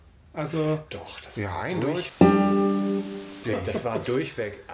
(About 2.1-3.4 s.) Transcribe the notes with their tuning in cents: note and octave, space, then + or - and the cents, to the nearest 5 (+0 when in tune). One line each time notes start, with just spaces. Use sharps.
G3 +10 D4 +0 G4 +25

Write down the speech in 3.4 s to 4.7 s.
durchweg. Das war durchweg